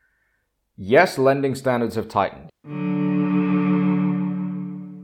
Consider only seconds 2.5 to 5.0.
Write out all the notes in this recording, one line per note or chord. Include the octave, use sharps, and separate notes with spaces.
D3 F#3